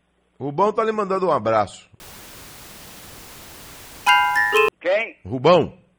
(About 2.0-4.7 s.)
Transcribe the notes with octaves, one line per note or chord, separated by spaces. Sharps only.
G#5 B5 F6 G6 C7 F7
A6 A#6
G#4 A4 C6 D#7 E7